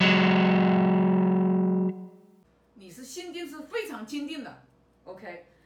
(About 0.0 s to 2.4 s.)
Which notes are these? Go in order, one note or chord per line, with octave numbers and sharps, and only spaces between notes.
F#3 G#3